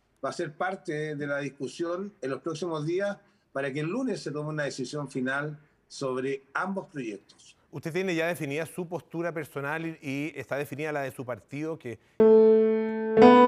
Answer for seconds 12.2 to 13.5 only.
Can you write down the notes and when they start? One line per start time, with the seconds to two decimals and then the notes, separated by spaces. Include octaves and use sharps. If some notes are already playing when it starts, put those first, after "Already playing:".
Already playing: A3
13.17 A3
13.22 B3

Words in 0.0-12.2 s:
va a ser parte de la discusión en los próximos días para que el lunes se tome una decisión final sobre ambos proyectos. Usted tiene ya definida su postura personal y, está definida la de su partido, que,